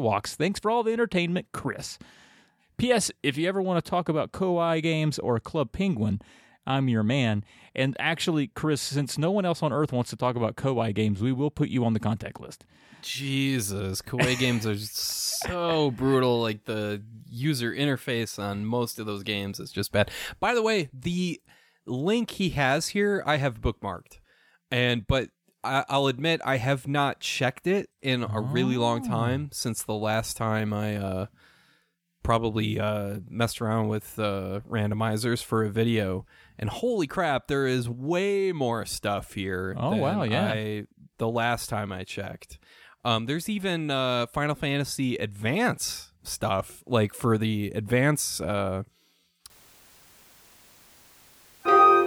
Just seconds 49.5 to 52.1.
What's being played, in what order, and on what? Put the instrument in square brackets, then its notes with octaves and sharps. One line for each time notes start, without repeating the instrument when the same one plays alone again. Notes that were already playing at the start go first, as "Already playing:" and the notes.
[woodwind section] F2 G5 D#6 [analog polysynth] F4 G4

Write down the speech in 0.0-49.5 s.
walks. Thanks for all the entertainment, Chris. P.S. If you ever want to talk about Koei games or Club Penguin, I'm your man. And actually, Chris, since no one else on earth wants to talk about Koei games, we will put you on the contact list. Jesus, Koei games are so brutal. Like the user interface on most of those games is just bad. By the way, the link he has here, I have bookmarked, and but I, I'll admit I have not checked it in a really long time since the last time I uh, probably uh, messed around with uh, randomizers for a video, and holy crap, there is way more stuff here. Oh, than wow, yeah. I, the last time I checked, um, there's even uh, Final Fantasy Advance stuff, like for the Advance uh,